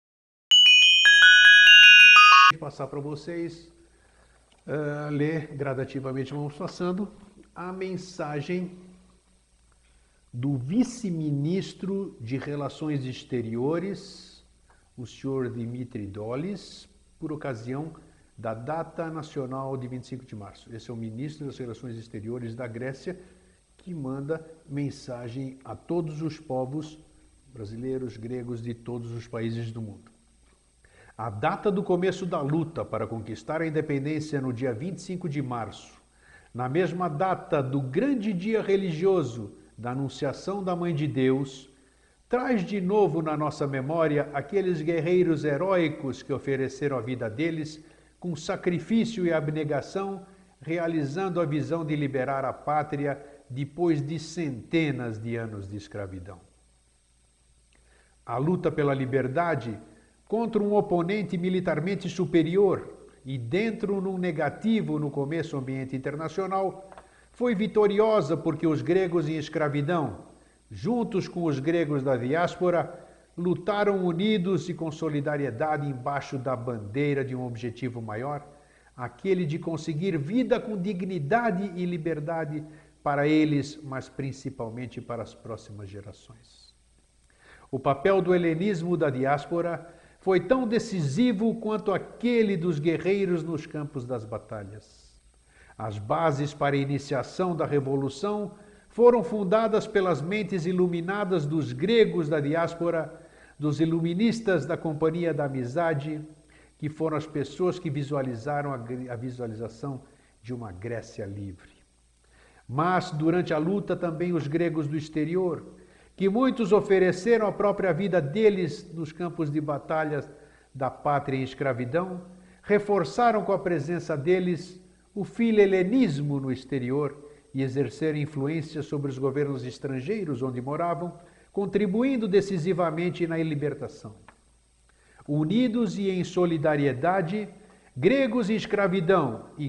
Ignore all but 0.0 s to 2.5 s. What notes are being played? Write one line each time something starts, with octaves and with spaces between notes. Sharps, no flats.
F#7
D#7
G7
G#6
F#6
G#6
F7
D#7
D#7
D#6
C#6